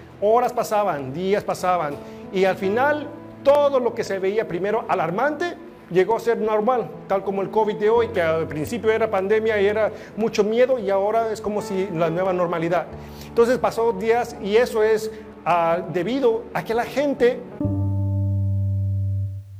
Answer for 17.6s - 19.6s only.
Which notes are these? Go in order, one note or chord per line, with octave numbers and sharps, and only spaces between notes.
G2 D4